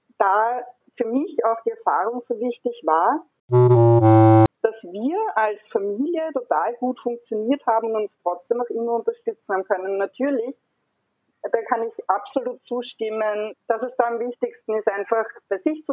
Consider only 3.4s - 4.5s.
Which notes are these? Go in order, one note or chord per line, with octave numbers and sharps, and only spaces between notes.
B2
B2
A#2
A2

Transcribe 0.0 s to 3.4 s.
da für mich auch die Erfahrung so wichtig war,